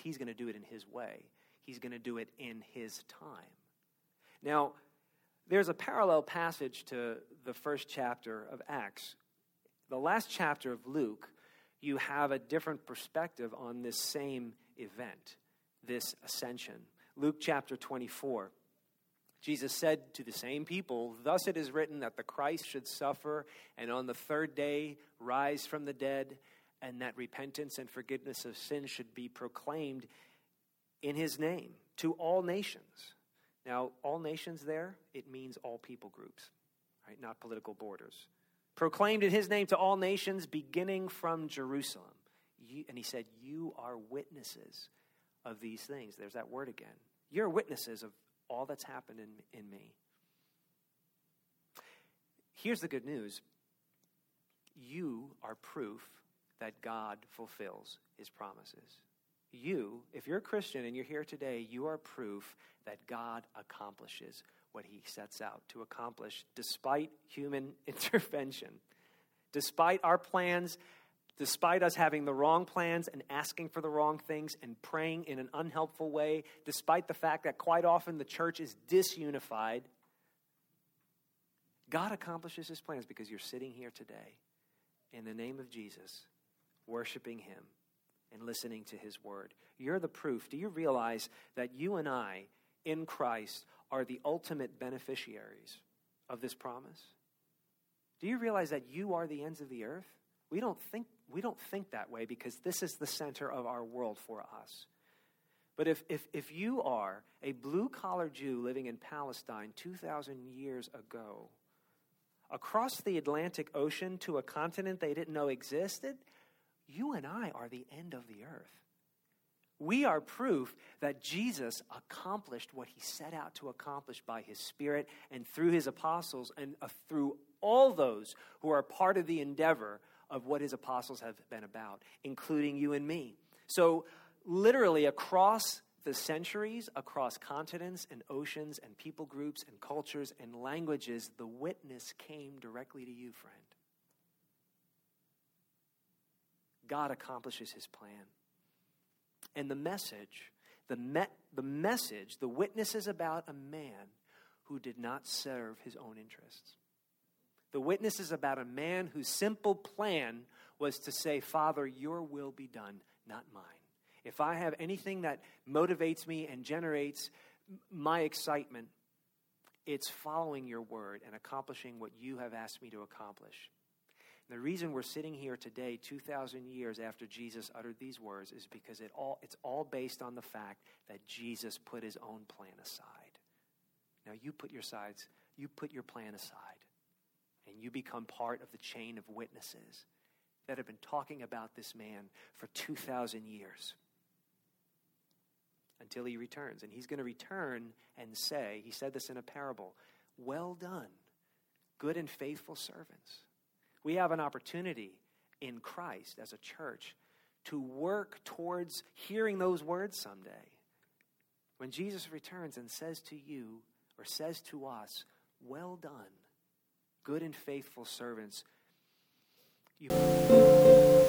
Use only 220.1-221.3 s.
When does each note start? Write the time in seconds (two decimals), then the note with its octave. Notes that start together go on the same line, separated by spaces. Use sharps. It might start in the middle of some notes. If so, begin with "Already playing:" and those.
Already playing: D3 F3 A3 C4
220.49 D3 F3 A3 C4 C5
220.85 C5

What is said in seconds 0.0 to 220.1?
he's going to do it in his way, he's going to do it in his time. Now, there's a parallel passage to the first chapter of Acts. The last chapter of Luke, you have a different perspective on this same event, this ascension. Luke chapter 24. Jesus said to the same people, Thus it is written that the Christ should suffer and on the third day rise from the dead, and that repentance and forgiveness of sin should be proclaimed in his name to all nations now, all nations there, it means all people groups, right? Not political borders. Proclaimed in his name to all nations, beginning from Jerusalem. And he said, You are witnesses of these things. There's that word again. You're witnesses of all that's happened in, in me. Here's the good news you are proof that God fulfills his promises you, if you're a Christian and you're here today, you are proof that God accomplishes what he sets out to accomplish despite human intervention. Despite our plans, despite us having the wrong plans and asking for the wrong things and praying in an unhelpful way, despite the fact that quite often the church is disunified, God accomplishes his plans because you're sitting here today in the name of Jesus, worshiping him and listening to his word. You're the proof. Do you realize that you and I in Christ are the ultimate beneficiaries of this promise? Do you realize that you are the ends of the earth? We don't think, we don't think that way because this is the center of our world for us. But if, if, if you are a blue collar Jew living in Palestine 2,000 years ago, across the Atlantic Ocean to a continent they didn't know existed, you and I are the end of the earth. We are proof that Jesus accomplished what he set out to accomplish by his Spirit and through his apostles and uh, through all those who are part of the endeavor of what his apostles have been about, including you and me. So, literally, across the centuries, across continents and oceans and people groups and cultures and languages, the witness came directly to you, friend. God accomplishes his plan. And the message, the, me- the message, the witness is about a man who did not serve his own interests. The witness is about a man whose simple plan was to say, Father, your will be done, not mine. If I have anything that motivates me and generates my excitement, it's following your word and accomplishing what you have asked me to accomplish. The reason we're sitting here today, 2,000 years after Jesus uttered these words, is because it all, it's all based on the fact that Jesus put his own plan aside. Now you put your sides, you put your plan aside, and you become part of the chain of witnesses that have been talking about this man for 2,000 years until he returns. And he's going to return and say, he said this in a parable, Well done, good and faithful servants We have an opportunity in Christ as a church to work towards hearing those words someday. When Jesus returns and says to you, or says to us, Well done, good and faithful servants, you